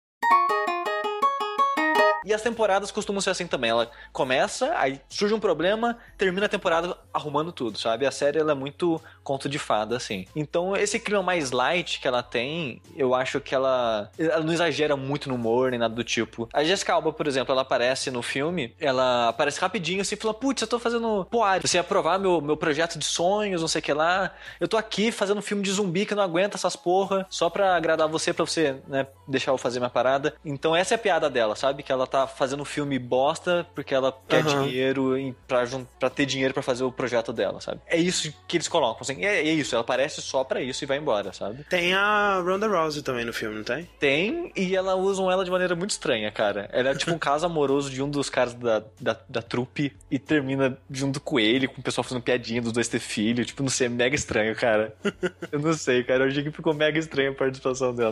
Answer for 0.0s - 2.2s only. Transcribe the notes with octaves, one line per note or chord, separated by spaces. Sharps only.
A#5
F4 C#6
G#4 D#5
F4
G#4 D#5
G#4
C#5
G#4
C#5
D#4 A#5
G#4 D#5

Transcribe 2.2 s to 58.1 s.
E as temporadas costumam ser assim também. Ela começa, aí surge um problema, termina a temporada arrumando tudo, sabe? A série ela é muito conto de fada, assim. Então, esse clima mais light que ela tem, eu acho que ela, ela não exagera muito no humor nem nada do tipo. A Jessica Alba, por exemplo, ela aparece no filme, ela aparece rapidinho assim, fala: Putz, eu tô fazendo. Pô, Ari, você ia aprovar meu, meu projeto de sonhos, não sei o que lá. Eu tô aqui fazendo um filme de zumbi que não aguenta essas porra, só pra agradar você, pra você, né, deixar eu fazer minha parada. Então, essa é a piada dela, sabe? Que ela tá fazendo um filme bosta porque ela quer Aham. dinheiro em- pra, pra ter dinheiro pra fazer o projeto dela, sabe? É isso que eles colocam. Assim, é, é isso, ela aparece só pra isso e vai embora, sabe? Tem a Ronda Rousey também no filme, não tem? Tem, e ela usam ela de maneira muito estranha, cara. Ela é tipo um caso amoroso de um dos caras da, da, da trupe e termina junto com ele, com o pessoal fazendo piadinha dos dois ter filho. Tipo, não sei, é mega estranho, cara. Eu não sei, cara. Eu achei que ficou mega estranha a participação dela.